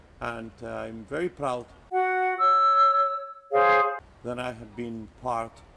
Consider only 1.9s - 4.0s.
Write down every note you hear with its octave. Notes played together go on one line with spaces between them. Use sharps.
F#4 F#5
C#5 E6
G#4 C5 C#5 F5